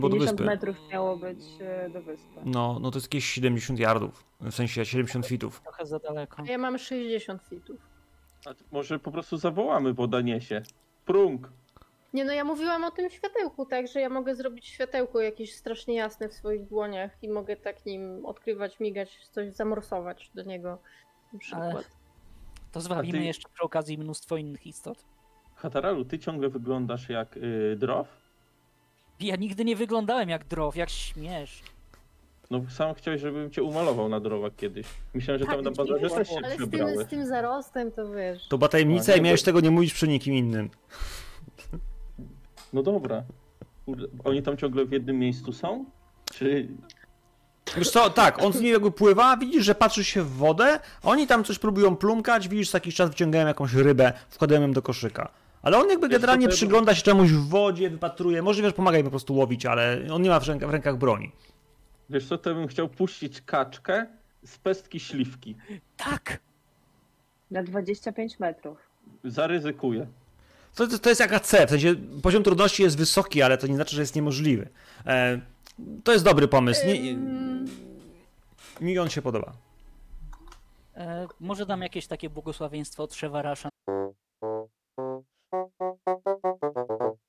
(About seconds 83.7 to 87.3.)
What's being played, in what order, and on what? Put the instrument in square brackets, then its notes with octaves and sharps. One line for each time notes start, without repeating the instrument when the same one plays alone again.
[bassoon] G2
A2
C3
F#3
F#3
F#3
G3
F#3
D3
B2
A2
B2
A2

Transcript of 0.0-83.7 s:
było do 50 wyspy. metrów miało być e, do wyspy. No, no to jest jakieś 70 yardów. W sensie 70 feetów. Trochę za daleko. A ja mam 60 fitów. a może po prostu zawołamy woda niesie. Prung. Nie no, ja mówiłam o tym światełku, tak, że ja mogę zrobić światełko jakieś strasznie jasne w swoich dłoniach i mogę tak nim odkrywać, migać, coś zamorsować do niego na przykład. To zwabimy ty- jeszcze przy okazji mnóstwo innych istot. Hataralu, ty ciągle wyglądasz jak y, drow? Ja nigdy nie wyglądałem jak drow, jak śmiesz. No sam chciałeś, żebym cię umalował na drowach kiedyś. Myślałem, że tam Tak, na bazarze też się Ale z tym, z tym zarostem to wiesz. To była tajemnica A, i miałeś tego nie mówić przy nikim innym. No dobra. Kurde, Oni tam ciągle w jednym miejscu są? Czy... Wiesz co, tak, on z niej jakby pływa, widzisz, że patrzy się w wodę, oni tam coś próbują plumkać, widzisz, co jakiś czas wyciągają jakąś rybę, wkładają ją do koszyka. Ale on jakby generalnie przygląda się czemuś w wodzie, wypatruje, może wiesz, pomaga im po prostu łowić, ale on nie ma w rękach, w rękach broni. Wiesz co, to bym chciał puścić kaczkę z pestki śliwki. Tak! Na 25 metrów. Zaryzykuję. To, to, to jest jak AC, w sensie poziom trudności jest wysoki, ale to nie znaczy, że jest niemożliwy. E, to jest dobry pomysł, nie, mi on się podoba. E, może dam jakieś takie błogosławieństwo od Szewarasza